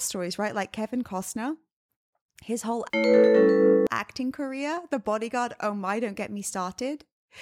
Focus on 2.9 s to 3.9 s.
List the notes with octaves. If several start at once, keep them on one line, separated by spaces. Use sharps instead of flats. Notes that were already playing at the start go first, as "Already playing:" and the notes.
A3 E4 C#5
B4
A4
A4
G3 C#4 E4 A4
B4